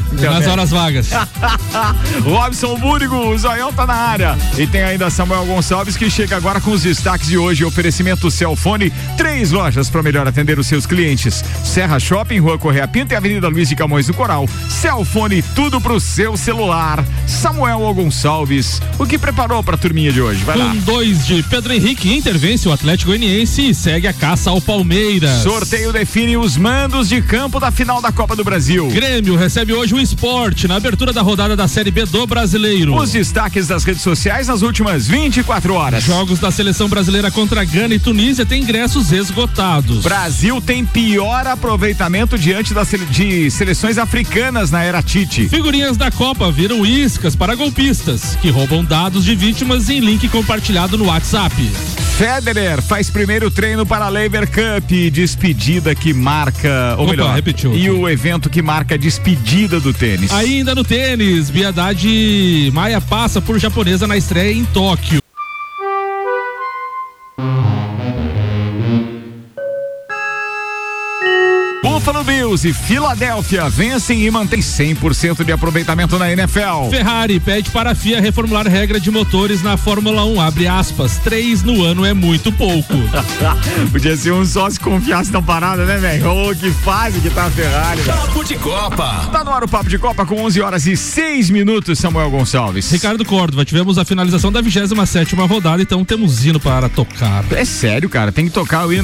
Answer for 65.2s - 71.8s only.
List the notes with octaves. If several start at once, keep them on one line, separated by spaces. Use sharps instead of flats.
D6
G4
B4
C6
C3
G#2
B2
D#2
G#2
A#2
C#5
G#4 E6 G#6
F#4 A#6 F#7